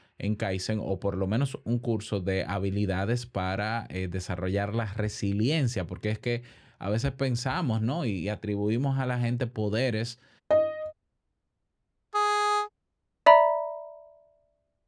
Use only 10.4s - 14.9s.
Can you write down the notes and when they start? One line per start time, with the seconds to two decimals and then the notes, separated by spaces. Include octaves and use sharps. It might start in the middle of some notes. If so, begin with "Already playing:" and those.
10.51 D#5
12.14 G#4
13.26 D5 E5 A#5 B5